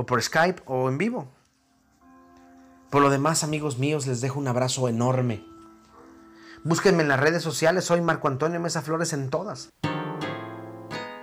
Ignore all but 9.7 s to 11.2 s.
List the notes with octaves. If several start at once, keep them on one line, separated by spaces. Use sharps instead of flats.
D3 D#3 F3 F#3 G4 A4
A2 F3 C4 E4 G#4
G#3 B3 D#5 A#5